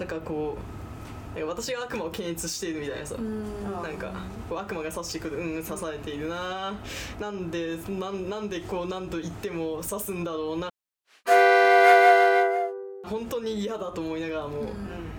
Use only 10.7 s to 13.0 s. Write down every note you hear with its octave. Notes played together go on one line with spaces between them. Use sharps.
G4 B4 F5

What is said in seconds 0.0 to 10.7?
なんかこう私が悪魔を検閲しているみたいなさ、なんかこう悪魔が刺してくる。うん刺されているな。なんでなんなんでこう何と言っても刺すんだろうな。